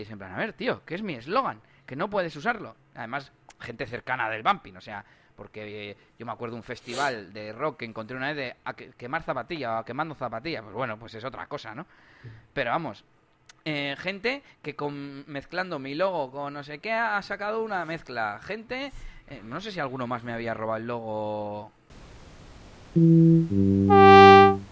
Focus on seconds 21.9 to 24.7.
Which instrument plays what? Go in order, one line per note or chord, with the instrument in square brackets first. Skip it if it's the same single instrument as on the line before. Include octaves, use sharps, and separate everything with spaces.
[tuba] E3
G2
[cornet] G4